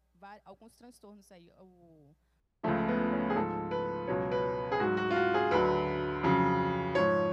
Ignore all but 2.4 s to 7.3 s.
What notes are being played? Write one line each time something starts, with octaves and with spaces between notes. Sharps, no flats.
C#2 C#3 F3 A3
B3
C#4
G#4
G#2 F3 A4
B4
C#2 B2 F#3 C#5
B4
G#4
G#2 F#3 F#4
F#4
F4
F#4
G#4
D2 D3 F#3 B4
F2 C#3 F#3
G#2 F3 C#5